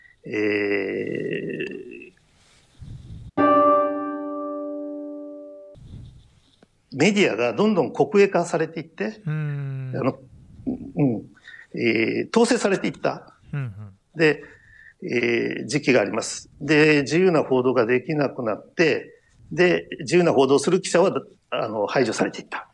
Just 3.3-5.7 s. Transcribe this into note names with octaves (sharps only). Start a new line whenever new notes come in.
D4 G4 D5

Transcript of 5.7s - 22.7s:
メディアがどんどん国営化されていって、あの、うん、えー、統制されていった。うんうん、で、えー、時期があります。で、自由な報道ができなくなって、で、自由な報道する記者は、あの、排除されていった。